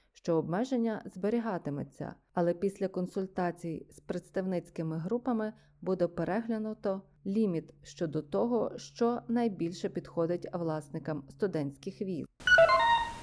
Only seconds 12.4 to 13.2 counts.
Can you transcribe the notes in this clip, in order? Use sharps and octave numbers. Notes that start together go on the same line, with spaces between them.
F#6
E5
C6
A#5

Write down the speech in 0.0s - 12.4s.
що обмеження зберігатиметься, але після консультацій з представницькими групами буде переглянуто ліміт щодо того, що найбільше підходить власникам студентських віз.